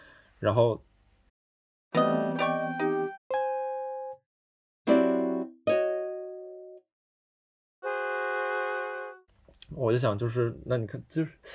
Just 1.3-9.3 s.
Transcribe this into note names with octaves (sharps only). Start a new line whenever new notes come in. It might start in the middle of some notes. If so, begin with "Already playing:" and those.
B2 E3 G3 A3 B3 C4 D#5
G4 D5 D#5 G5 C#6
D#4 G4
C5 G#5
F#3 C4 E4 F#4 G4 D5
F#4 C#5 D#5
F#4 G#4 C5